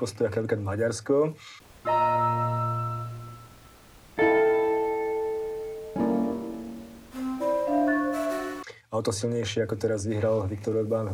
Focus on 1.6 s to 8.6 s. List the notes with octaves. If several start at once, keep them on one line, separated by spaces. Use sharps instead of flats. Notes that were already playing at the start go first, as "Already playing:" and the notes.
A#2 F4 D#5 A#5 E6
E4 A4 D#5 F5 G5 A5
G3 A#3 C#4 E4 D5
C4
E4 C5 D5 B5
D4 C#5 E5 F5
C#6 F#6 A6
E5
F#4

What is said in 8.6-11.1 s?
A o to silnejšie, ako teraz vyhral Viktor Orbán